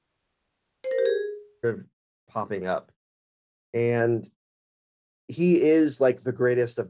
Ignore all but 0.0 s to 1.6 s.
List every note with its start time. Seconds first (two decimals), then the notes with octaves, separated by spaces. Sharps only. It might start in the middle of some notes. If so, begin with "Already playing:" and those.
0.84 C5
0.91 A#4
0.98 G4
1.05 G#4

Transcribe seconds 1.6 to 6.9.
of popping up. And he is like the greatest of